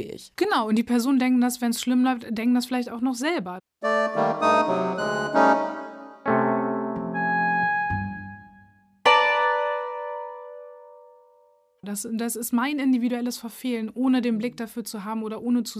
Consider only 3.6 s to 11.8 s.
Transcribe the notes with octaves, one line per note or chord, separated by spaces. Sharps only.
A3 D5
D#3 G3 A3 A#3
G2 A3 D#4 D#6
C3 F#3
D2 G#3 F#6
G3 A3 C#4 D#4
C3 A3 C#4
F3
G#5
G2
B4 D5 A5 A#5